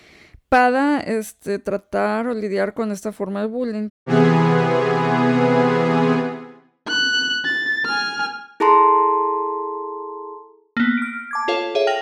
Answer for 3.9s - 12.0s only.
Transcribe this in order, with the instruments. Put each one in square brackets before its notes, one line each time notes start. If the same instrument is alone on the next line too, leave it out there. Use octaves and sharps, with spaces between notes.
[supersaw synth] C3 E3 B3 G#4
[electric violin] F#6
A6
G#5 F6
[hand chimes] E4 G#4 A4 A5 A#5 C6
[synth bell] A#3 B3
F6 D7
A5 D6 G#6
F4 A4 C#5 F5
G#4 C#5 E5
G5 F6 A#6 F7 F#7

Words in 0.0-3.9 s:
para este, tratar o lidiar con esta forma de bullying.